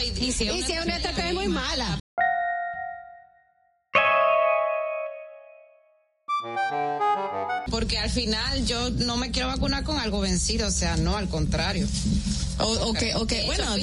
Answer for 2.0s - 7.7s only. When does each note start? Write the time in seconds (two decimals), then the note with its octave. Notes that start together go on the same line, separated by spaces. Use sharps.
2.18 F5 F#5 A#6
3.95 C#5 D#5 E5 G#5
6.29 D6
6.42 A#2
6.56 G5
6.70 D3
7.00 G#4
7.16 G3
7.31 G2
7.49 F#5